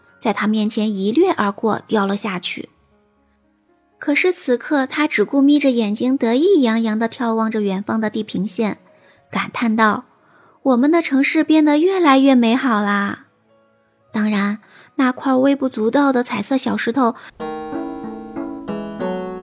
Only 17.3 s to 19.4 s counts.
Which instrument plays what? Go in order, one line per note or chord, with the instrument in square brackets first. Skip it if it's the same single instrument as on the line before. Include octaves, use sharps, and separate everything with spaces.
[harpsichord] D#3 [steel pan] A3
[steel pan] C#4 E4
A3
C#4 E4
[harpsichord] E3 [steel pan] G#3
[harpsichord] F#3 [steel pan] B3 F#4 A4